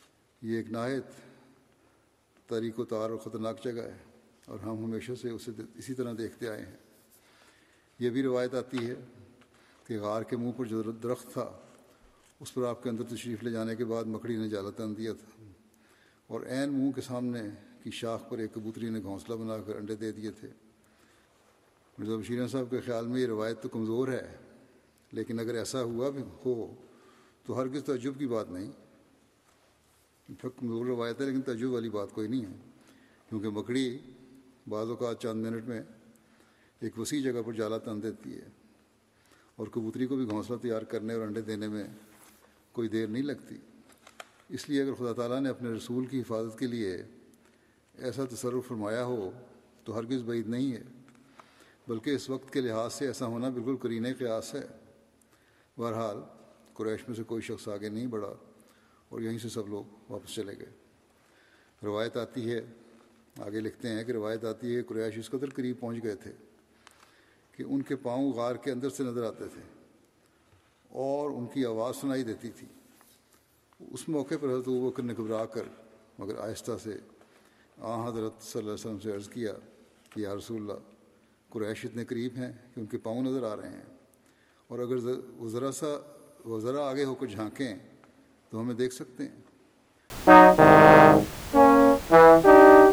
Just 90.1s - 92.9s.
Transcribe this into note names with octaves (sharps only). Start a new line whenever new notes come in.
F#3 D#4
C2 G#2 D#3
A#3 C#4
E3
D4 D#4 G4